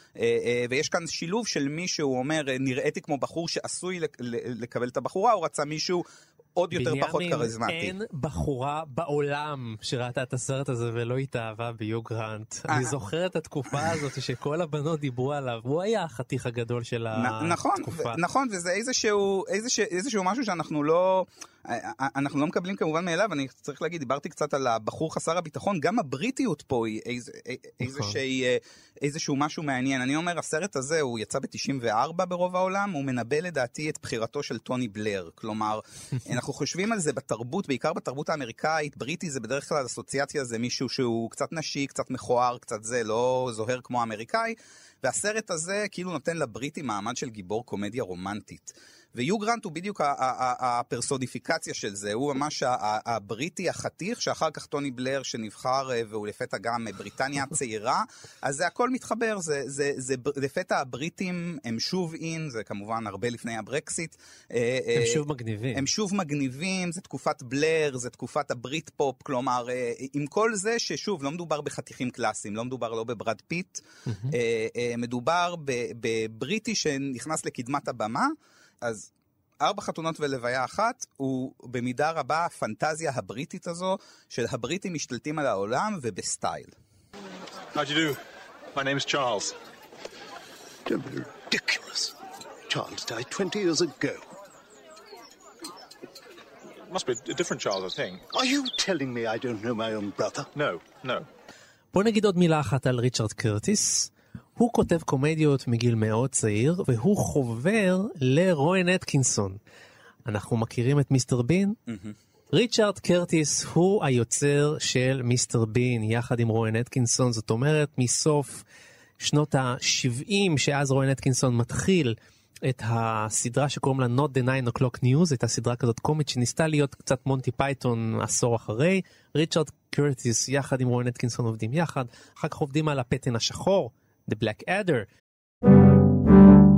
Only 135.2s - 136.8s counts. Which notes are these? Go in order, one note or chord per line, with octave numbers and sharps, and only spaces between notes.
F#2 C#3 G3 B3
D2 D3 G3